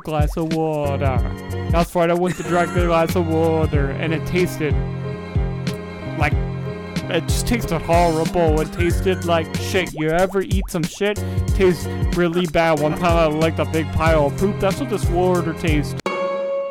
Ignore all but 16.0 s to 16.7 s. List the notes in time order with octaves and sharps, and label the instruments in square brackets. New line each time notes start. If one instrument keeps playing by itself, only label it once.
[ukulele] C#5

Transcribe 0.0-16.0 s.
glass of water. That's right, I went to drink a glass of water and it tasted like it just tasted horrible. It tasted like shit. You ever eat some shit? Tastes really bad. One time I licked a big pile of poop. That's what this water tastes